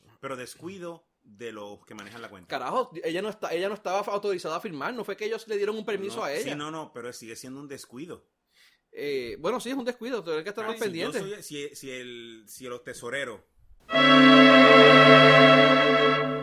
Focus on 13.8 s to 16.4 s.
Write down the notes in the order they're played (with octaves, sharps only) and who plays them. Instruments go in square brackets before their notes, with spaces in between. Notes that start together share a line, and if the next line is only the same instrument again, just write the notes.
[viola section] D3 C4 C#5 E5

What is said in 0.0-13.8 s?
Pero descuido de los que manejan la cuenta. Carajo, ella no está, ella no estaba autorizada a firmar, no fue que ellos le dieron un permiso No, a ella. Sí, no, no, pero sigue siendo un descuido. Eh, bueno, sí, es un descuido, tienes que estar más Si pendiente. soy- si, si el, si los tesoreros